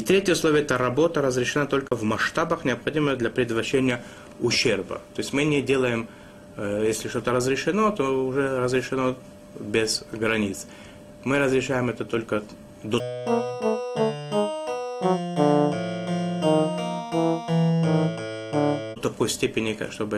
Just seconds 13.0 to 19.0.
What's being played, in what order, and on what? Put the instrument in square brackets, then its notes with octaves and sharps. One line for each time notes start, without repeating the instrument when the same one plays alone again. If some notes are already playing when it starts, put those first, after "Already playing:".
Already playing: [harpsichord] B2
[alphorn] A#3 [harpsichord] B3
[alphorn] A3 [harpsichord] B3
[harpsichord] D3 [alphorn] A3
[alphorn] G#3 [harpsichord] D#4
[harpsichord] B3
[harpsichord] F3 [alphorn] F#3
[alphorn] D3 [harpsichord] F3
[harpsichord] A2
F3
[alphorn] D#3 [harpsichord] D#4
[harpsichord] A#3
[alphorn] E3 [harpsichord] A#3
[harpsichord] E3
[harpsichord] A2 [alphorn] D#3
[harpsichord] A2
[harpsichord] A2 [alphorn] D3